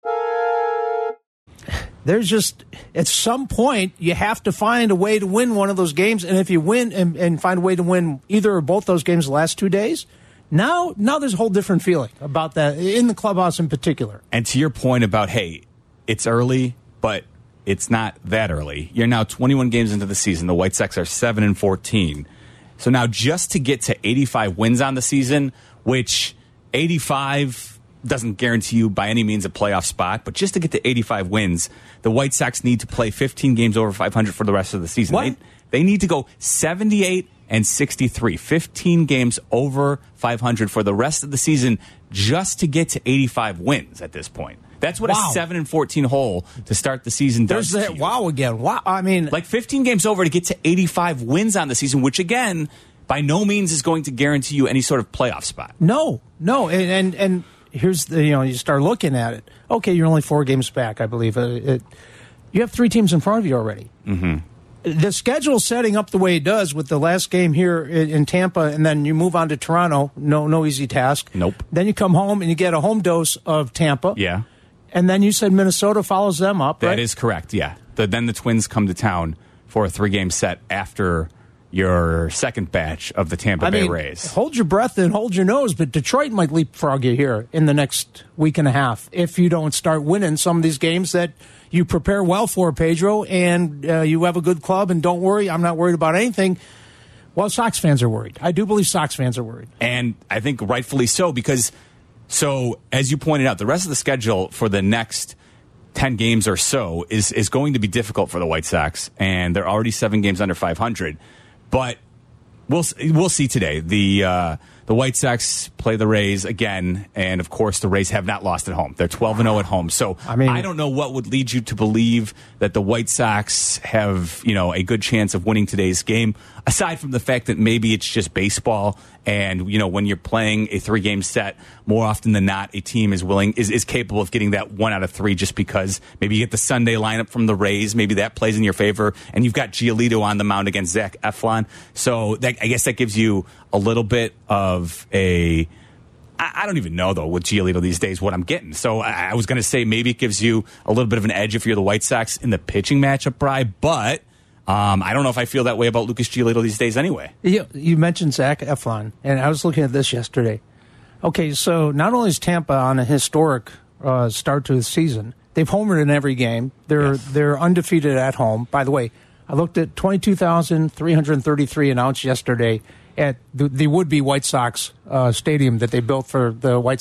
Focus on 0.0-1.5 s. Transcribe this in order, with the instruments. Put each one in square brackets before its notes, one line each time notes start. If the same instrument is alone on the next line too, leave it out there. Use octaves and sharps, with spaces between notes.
[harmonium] A4 A#4 F5 G#5